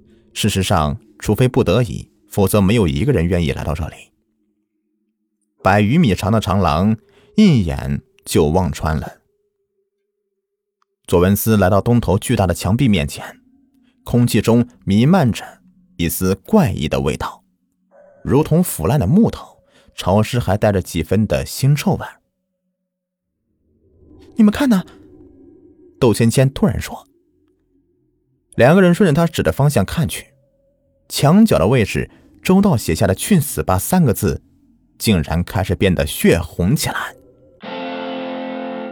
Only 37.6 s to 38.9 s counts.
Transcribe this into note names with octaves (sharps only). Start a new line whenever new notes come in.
A3 C4 D#4 F4 A4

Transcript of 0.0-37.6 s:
事实上，除非不得已，否则没有一个人愿意来到这里。百余米长的长廊，一眼就望穿了。佐文斯来到东头巨大的墙壁面前，空气中弥漫着一丝怪异的味道，如同腐烂的木头，潮湿还带着几分的腥臭味。你们看呢？窦芊芊突然说。两个人顺着他指的方向看去，墙角的位置，周道写下的“去死吧”三个字，竟然开始变得血红起来，